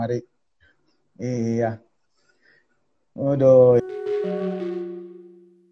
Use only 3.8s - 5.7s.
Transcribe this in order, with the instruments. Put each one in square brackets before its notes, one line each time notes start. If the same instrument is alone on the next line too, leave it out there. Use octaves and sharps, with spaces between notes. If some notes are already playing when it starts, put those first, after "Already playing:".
Already playing: [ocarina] F#4
[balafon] G#4
G#4
F#3
F#3
F4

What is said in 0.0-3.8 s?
Hari. Iya. Waduh,